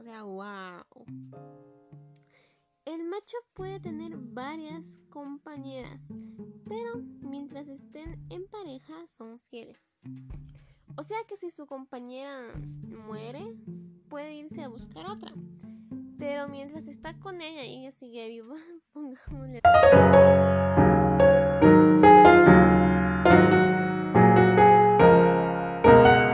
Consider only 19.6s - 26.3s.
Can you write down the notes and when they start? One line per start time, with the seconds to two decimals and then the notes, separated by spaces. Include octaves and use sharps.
19.65 F5
19.74 D#5
19.83 C#5
19.92 F#2 C#3 F#3 B4
20.13 C#5
20.77 D#2 C#3 F#3
21.20 C#5
21.61 G#2 D#3 F#3 A#4
22.03 G#4
22.25 F4
22.46 D#2 C#3 F#3
23.25 F4
23.30 G#2 D#3 F#3 F#4
23.51 F#4
24.14 A#2 F#3 G#4
24.36 F#4
24.57 G#4
24.99 C#2 C#3 F3 A#4
25.84 C#2 B2 G#3 A#4
26.05 F#5